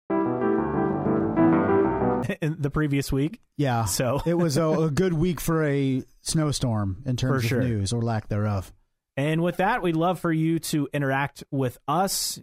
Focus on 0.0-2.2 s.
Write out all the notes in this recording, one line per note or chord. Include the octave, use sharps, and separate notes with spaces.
G3 E4
B2
A3 E4 G4
D2
D3 G3 E4 G4
G1
G2 D3 A3 E4
A1
A2 E3 B3 E4
G2
G3 E4 G4
B1
B2 G3 B3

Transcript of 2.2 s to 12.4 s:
in the previous week. Yeah. So it was a, a, good week for a snowstorm in terms of news or lack thereof. And with that, we'd love for you to interact with us.